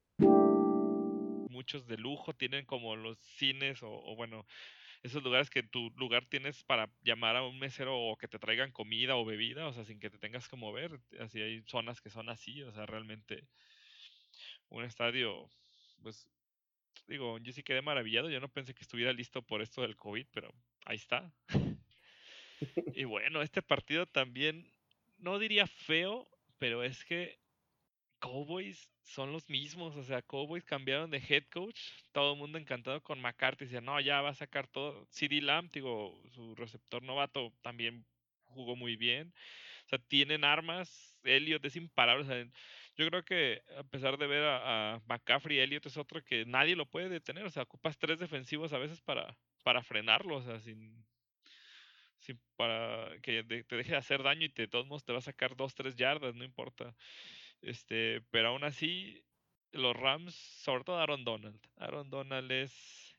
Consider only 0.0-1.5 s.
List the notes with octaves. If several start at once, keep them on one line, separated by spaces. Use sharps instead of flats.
G3 A3 A#3 D4 E4 G4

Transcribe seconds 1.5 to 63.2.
muchos de lujo. Tienen como los cines o, o bueno, esos lugares que tu lugar tienes para llamar a un mesero o que te traigan comida o bebida, o sea, sin que te tengas que mover. Así hay zonas que son así, o sea, realmente un estadio, pues, digo, yo sí quedé maravillado. Yo no pensé que estuviera listo por esto del COVID, pero ahí está. Y bueno, este partido también, no diría feo, pero es que Cowboys son los mismos, o sea, Cowboys cambiaron de head coach, todo el mundo encantado con McCarthy, decía, no, ya va a sacar todo. CD Lamb, digo, su receptor novato también jugó muy bien. O sea, tienen armas, Elliot es imparable. O sea, yo creo que a pesar de ver a, a McCaffrey, Elliot es otro que nadie lo puede detener. O sea, ocupas tres defensivos a veces para, para frenarlo, o sea, sin, para que te deje de hacer daño y de todos modos te va a sacar dos, tres yardas, no importa. Este, pero aún así, los Rams, sobre todo Aaron Donald. Aaron Donald es